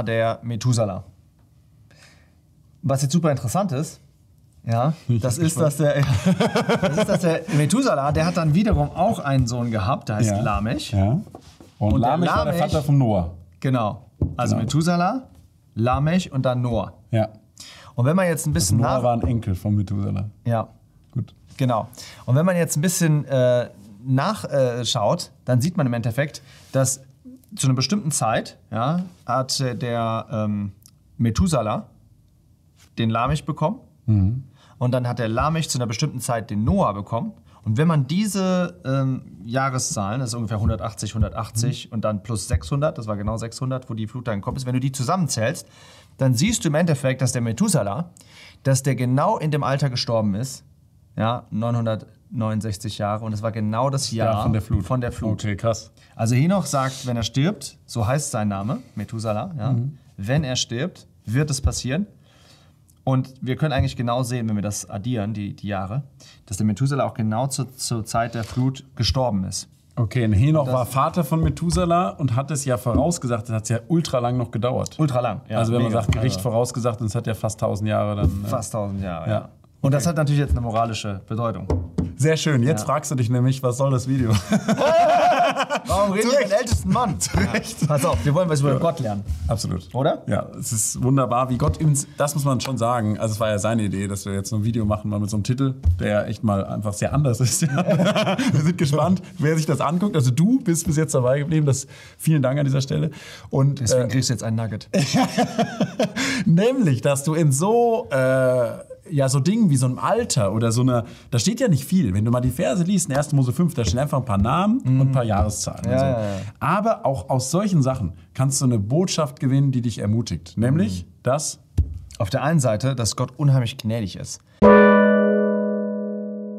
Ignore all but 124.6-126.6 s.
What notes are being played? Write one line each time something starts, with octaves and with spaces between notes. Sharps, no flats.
G#3 B4 D5